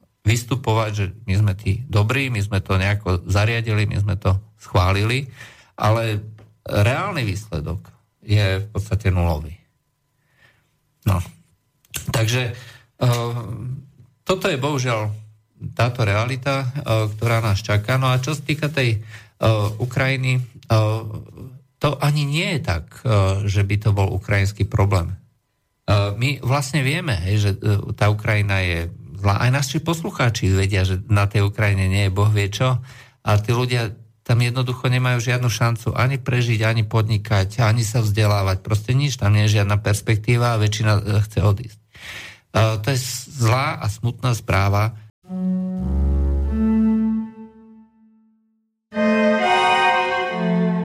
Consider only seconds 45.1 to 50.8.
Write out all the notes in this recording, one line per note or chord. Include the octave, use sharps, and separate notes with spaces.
F#3
C#2
A3
A3 C5 D#5
F#4 C5 F#5 G5 A#5 D#6
F#4 C5
F3 A3